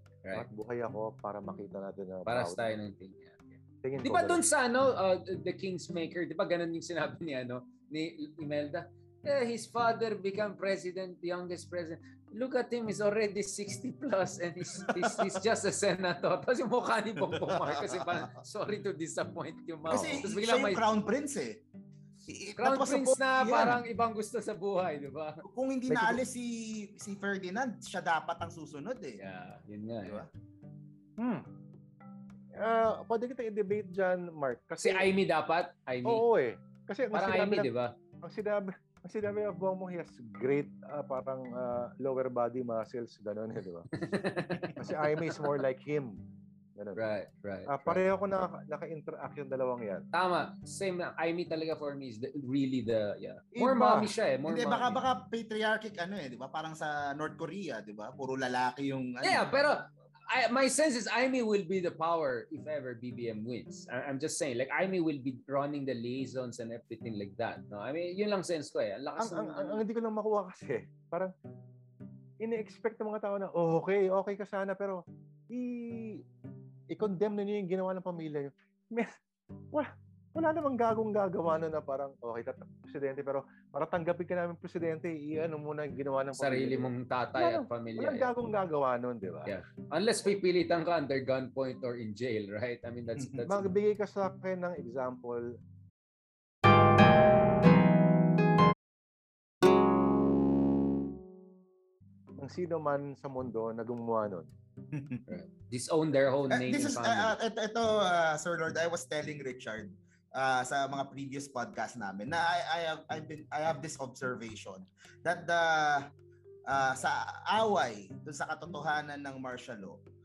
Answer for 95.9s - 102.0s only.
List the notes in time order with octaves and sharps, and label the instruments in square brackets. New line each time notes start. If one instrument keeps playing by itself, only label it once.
[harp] G1 G#2 F4 G5 D6 A6
E1 C2 A3 D#5 G5 G#6
E3 F#3 B3 C4 D#4
G#4
F#1 C6
[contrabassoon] C#2 [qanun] F#3 G#3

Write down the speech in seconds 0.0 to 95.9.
Right. at buhay ako para makita natin na Para sa tayo ng thing. Yeah. yeah. Tingin Di ba doon sa ano, uh, The Kingsmaker, di ba ganun yung sinabi ni ano, ni Imelda? Yeah, his father become president, the youngest president. Look at him, he's already 60 plus and he's, he's, he's just a senator. Tapos yung mukha ni Bongbong Marcos, kasi parang, sorry to disappoint yung mouth. Kasi Tapos siya yung may crown prince eh. Crown was prince na yan. parang ibang gusto sa buhay, di ba? kung hindi Like, naalis si si Ferdinand, siya dapat ang susunod eh. Yeah, yun nga. Di ba? eh. Hmm. Ah, pwede kita i-debate dyan, Mark. Si Kasi, Amy dapat, Amy. Oo eh. Kasi ang parang Amy, di ba? ang sinabi, ang sinabi ng Bongbong, he has great ah, parang ah, lower body muscles, gano'n eh, di ba? Kasi Amy is more like him. Ganun. Right, right. Ah, right. pareho ko na naka-interact yung dalawang yan. Tama. Same na. Amy talaga for me is the, really the, yeah. Iba. More mommy siya eh. More Hindi, mommy. baka baka patriarchic ano eh, di ba? Parang sa North Korea, di ba? Puro lalaki yung ano. Yeah, pero I, my sense is Amy will be the power if ever BBM wins. I, I'm just saying, like Amy will be running the liaisons and everything like that. No, I mean, yun lang sense ko eh. Ang Ang, lakas ang, ng, ang, ang hindi ko lang makuha kasi, parang ini-expect ng mga tao na, oh, okay, okay ka sana, pero i- i-condemn na niyo yung ginawa ng pamilya niyo. Wala, wala namang gagong gagawa nun na parang, okay, tat presidente, pero para tanggapin ka namin presidente, i-ano muna yung ginawa ng sarili pamilya mong tatay Wala- at pamilya. Walang yeah. gagong gagawa nun, di ba? Yeah. Unless pipilitan ka under gunpoint or in jail, right? I mean, that's, that's Magbigay ka sa akin ng example